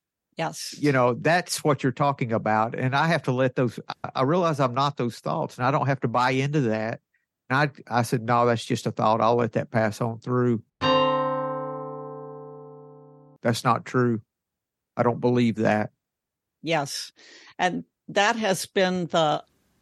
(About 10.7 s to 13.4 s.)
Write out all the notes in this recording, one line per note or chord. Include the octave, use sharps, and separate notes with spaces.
D3 C4 A#5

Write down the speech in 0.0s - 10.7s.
yes. you know that's what you're talking about and i have to let those I- i realize i'm not those thoughts and i don't have to buy into that. And i i said no that's just a thought. I'll let that pass on through.